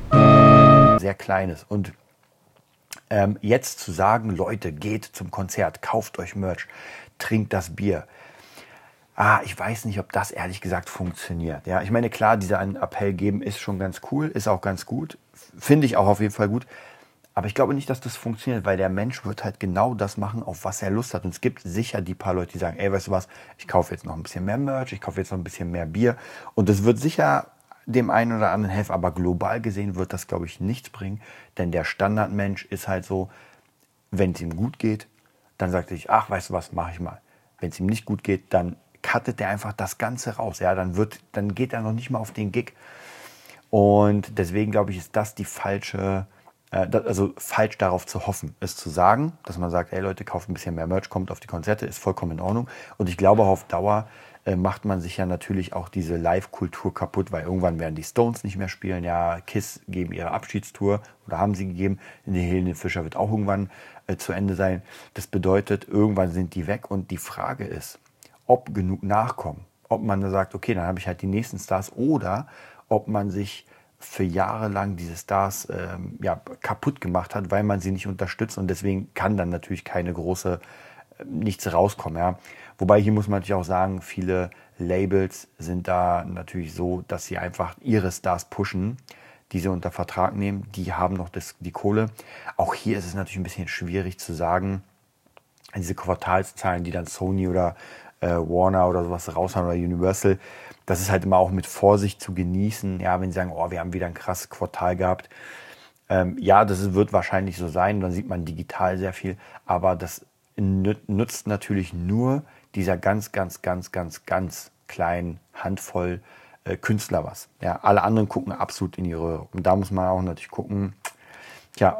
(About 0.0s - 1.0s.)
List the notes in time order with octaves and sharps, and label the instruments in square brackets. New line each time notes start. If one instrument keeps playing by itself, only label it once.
[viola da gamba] A2 [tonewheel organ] C#3 [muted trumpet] D#5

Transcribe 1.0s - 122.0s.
sehr Kleines. Und ähm, jetzt zu sagen, Leute, geht zum Konzert, kauft euch Merch, trinkt das Bier. Ah, ich weiß nicht, ob das ehrlich gesagt funktioniert. Ja, ich meine, klar, dieser einen Appell geben ist schon ganz cool, ist auch ganz gut. Finde ich auch auf jeden Fall gut. Aber ich glaube nicht, dass das funktioniert, weil der Mensch wird halt genau das machen, auf was er Lust hat. Und es gibt sicher die paar Leute, die sagen, ey, weißt du was, ich kaufe jetzt noch ein bisschen mehr Merch, ich kaufe jetzt noch ein bisschen mehr Bier. Und es wird sicher dem einen oder anderen helfen. Aber global gesehen wird das, glaube ich, nichts bringen. Denn der Standardmensch ist halt so, wenn es ihm gut geht, dann sagt er sich, ach, weißt du was, mache ich mal. Wenn es ihm nicht gut geht, dann cuttet er einfach das Ganze raus. Ja, dann, wird, dann geht er noch nicht mal auf den Gig. Und deswegen glaube ich, ist das die falsche, äh, also falsch darauf zu hoffen, es zu sagen, dass man sagt, ey Leute, kauft ein bisschen mehr Merch, kommt auf die Konzerte, ist vollkommen in Ordnung. Und ich glaube, auf Dauer macht man sich ja natürlich auch diese Live-Kultur kaputt, weil irgendwann werden die Stones nicht mehr spielen. Ja, Kiss geben ihre Abschiedstour oder haben sie gegeben. Die Helene Fischer wird auch irgendwann äh, zu Ende sein. Das bedeutet, irgendwann sind die weg und die Frage ist, ob genug nachkommen. Ob man da sagt, okay, dann habe ich halt die nächsten Stars oder ob man sich für Jahre lang diese Stars ähm, ja, kaputt gemacht hat, weil man sie nicht unterstützt und deswegen kann dann natürlich keine große, äh, nichts rauskommen. Ja. Wobei hier muss man natürlich auch sagen, viele Labels sind da natürlich so, dass sie einfach ihre Stars pushen, die sie unter Vertrag nehmen. Die haben noch das, die Kohle. Auch hier ist es natürlich ein bisschen schwierig zu sagen, diese Quartalszahlen, die dann Sony oder äh, Warner oder sowas raushauen oder Universal, das ist halt immer auch mit Vorsicht zu genießen. Ja, wenn sie sagen, oh, wir haben wieder ein krasses Quartal gehabt. Ähm, ja, das wird wahrscheinlich so sein. Dann sieht man digital sehr viel. Aber das nützt natürlich nur dieser ganz, ganz, ganz, ganz, ganz kleinen Handvoll äh, Künstler was. Ja, alle anderen gucken absolut in ihre Röhre. Und da muss man auch natürlich gucken, ja,